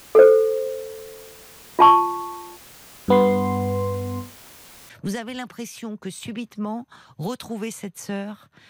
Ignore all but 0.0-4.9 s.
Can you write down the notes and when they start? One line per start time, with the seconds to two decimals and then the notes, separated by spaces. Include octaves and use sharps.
0.15 A4 C5
1.79 F4 A5 C#6
3.08 G2 B3 C6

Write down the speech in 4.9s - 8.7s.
Vous avez l'impression que subitement, retrouver cette sœur